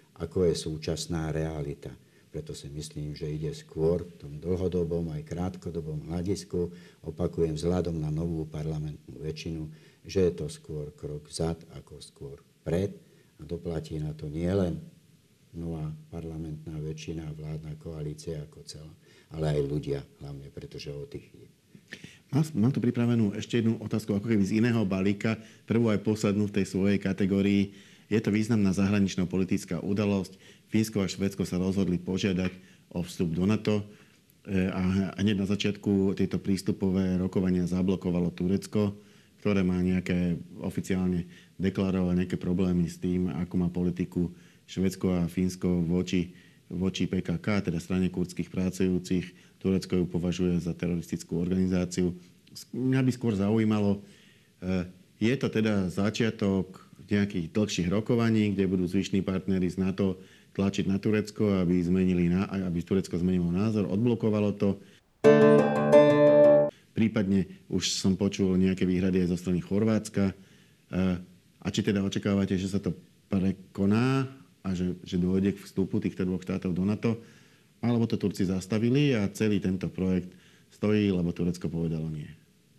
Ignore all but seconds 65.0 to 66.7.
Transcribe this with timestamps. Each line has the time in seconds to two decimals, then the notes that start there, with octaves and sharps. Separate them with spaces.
65.24 D3 A3
65.41 D3
65.58 D2 C4
65.76 D2
65.92 D3 D4
66.10 D3
66.27 D2
66.44 D2